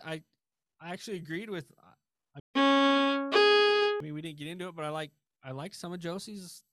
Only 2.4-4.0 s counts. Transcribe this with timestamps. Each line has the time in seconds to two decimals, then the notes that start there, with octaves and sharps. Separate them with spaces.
2.55 C#4
3.32 G#4